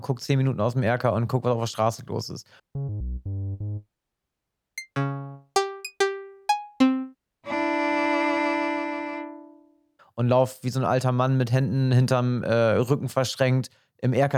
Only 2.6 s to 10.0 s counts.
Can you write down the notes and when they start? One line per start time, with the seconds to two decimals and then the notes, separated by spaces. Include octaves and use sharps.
2.75 C#3
2.89 G#2
3.00 B1
3.25 G2
3.60 G#2
4.78 C7
4.96 C#3
5.56 G4
5.85 D#7
6.00 G4
6.49 G#5
6.80 C4
7.47 D4 E4